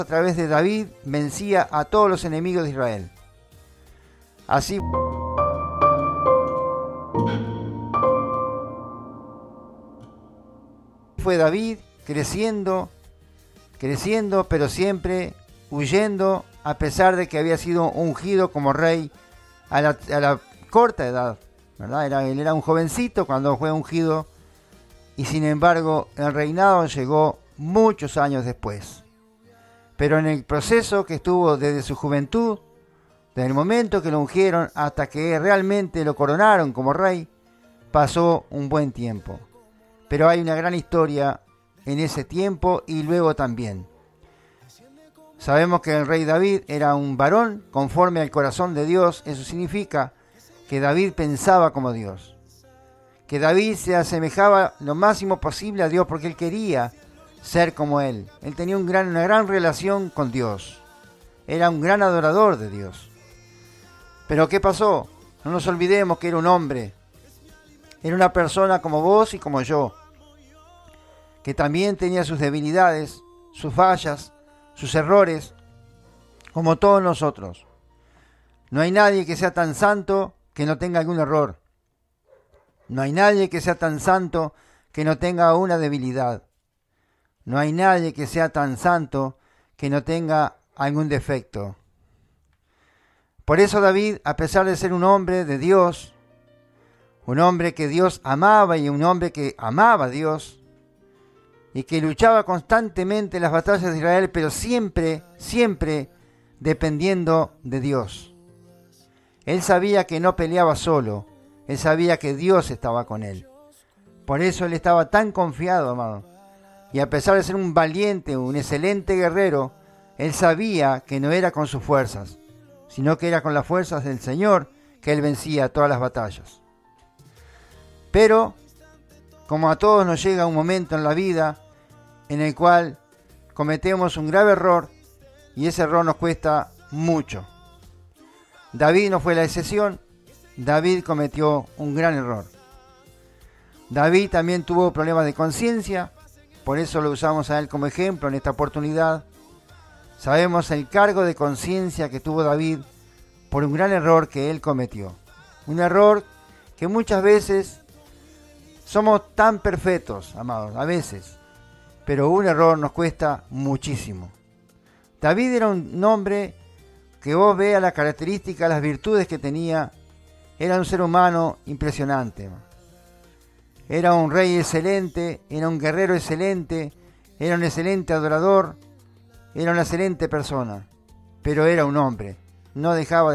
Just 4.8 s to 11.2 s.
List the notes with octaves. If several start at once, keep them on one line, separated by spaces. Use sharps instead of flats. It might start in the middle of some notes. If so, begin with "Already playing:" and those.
Already playing: E1 E2 A#5
C5 C6
D5 D6
D5 D6
C5 C6
A#1 A2 F3 A#4 A#5
D6
C5 C6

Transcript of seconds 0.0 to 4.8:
través de David vencía a todos los enemigos de Israel. Así